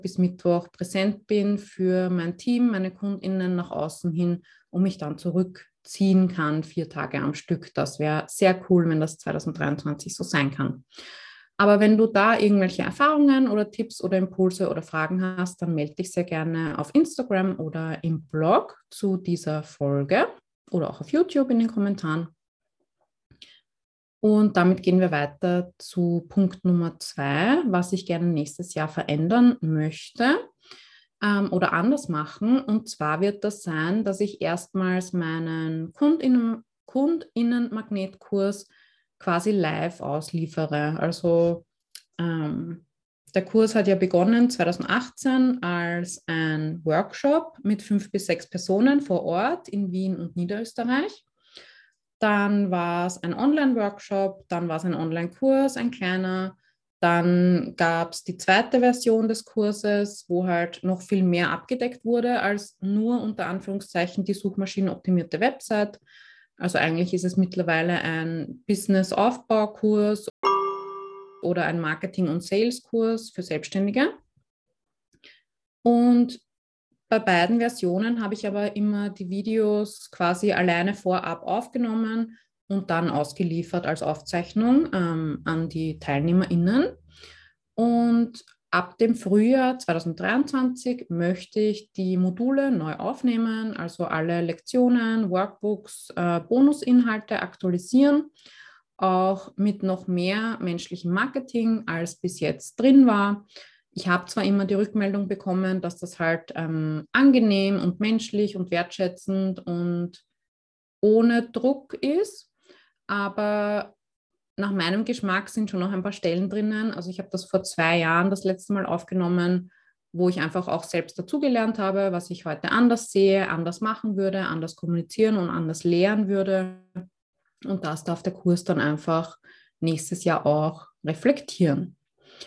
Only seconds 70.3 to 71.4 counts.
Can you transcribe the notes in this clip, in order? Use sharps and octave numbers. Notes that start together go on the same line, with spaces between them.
G4 B5 D6